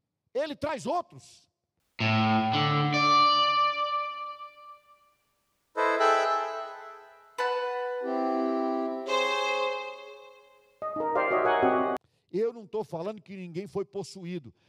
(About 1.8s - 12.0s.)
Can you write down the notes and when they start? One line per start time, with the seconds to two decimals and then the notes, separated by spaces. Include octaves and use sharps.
2.00 A2
2.53 D3
2.94 D5
5.77 E4 A4 B4 C5 D#5
6.00 G#4 A4 E5 G5 E6 F#6
7.38 B4 F#5 A5
8.03 C4 E4 G4
9.06 G#4 C5 C#5
10.82 D#5
10.96 D#4 A#4
11.15 G4 C5 D5 F5
11.31 F#4 C#5 D#5 E5
11.45 A#4 C#5 F#5 G#5
11.62 C4 F#4 G4 D#5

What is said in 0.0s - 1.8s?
ele traz outros.